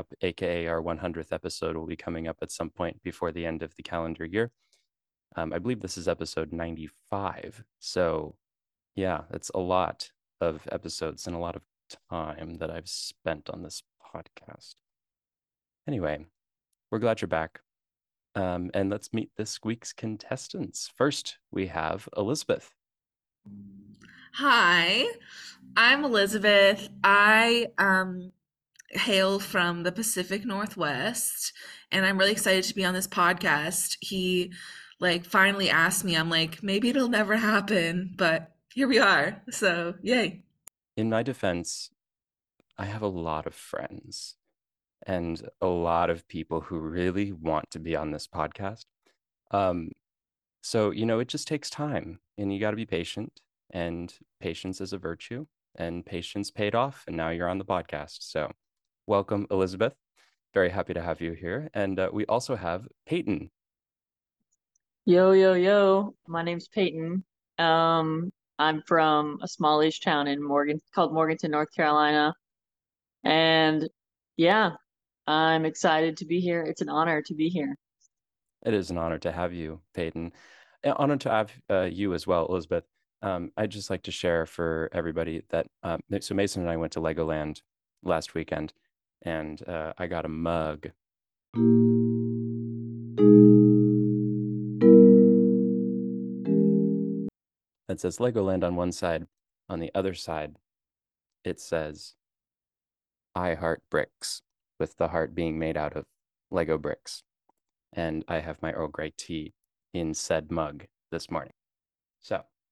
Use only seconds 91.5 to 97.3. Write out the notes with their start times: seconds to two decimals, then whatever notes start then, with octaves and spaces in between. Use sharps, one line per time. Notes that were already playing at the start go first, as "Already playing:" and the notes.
91.54 A#2 A#3 E4 G4
93.18 B2 G#3 D#4 G#4
94.81 G3 B3 E4 A#4
96.45 E3 G#3 C#4 G4 A#4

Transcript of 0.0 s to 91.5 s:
up. AKA our 100th episode will be coming up at some point before the end of the calendar year. Um, I believe this is episode 95, so yeah, it's a lot of episodes and a lot of time that I've spent on this podcast. Anyway, we're glad you're back. Um, and let's meet this week's contestants. First, we have Elisabeth. Hi, I'm Elisabeth. I um, hail from the Pacific Northwest, and I'm really excited to be on this podcast. He like finally asked me. I'm like, maybe it'll never happen, but here we are. So, yay. In my defense, I have a lot of friends and a lot of people who really want to be on this podcast. Um, so, you know, it just takes time and you got to be patient, and patience is a virtue, and patience paid off. And now you're on the podcast. So, welcome, Elisabeth. Very happy to have you here. And uh, we also have Peyton. Yo, yo, yo. My name's Peyton. Um, I'm from a smallish town in Morgan called Morganton, North Carolina. And yeah, I'm excited to be here. It's an honor to be here. It is an honor to have you, Peyton. An honor to have uh, you as well, Elisabeth. Um, I'd just like to share for everybody that um, so Mason and I went to Legoland last weekend, and uh, I got a mug